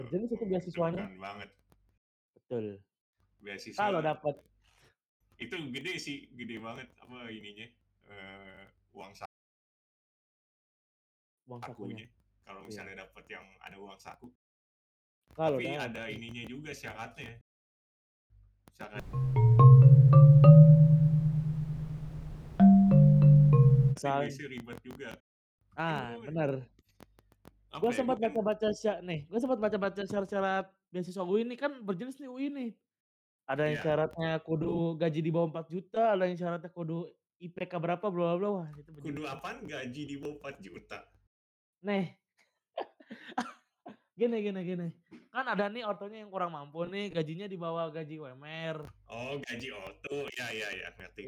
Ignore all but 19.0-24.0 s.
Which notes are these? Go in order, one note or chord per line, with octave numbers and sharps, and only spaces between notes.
C3
A#2
C3
D3
D3
D#3
G3
D3
D3
C3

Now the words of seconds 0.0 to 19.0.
Berjenis itu beasiswanya. banget Betul. beasiswa Kalau dapat itu gede sih gede banget apa ininya eh, uang uang sakunya. kalau misalnya dapat yang ada uang saku Kalau tapi ada ininya juga syaratnya syaratnya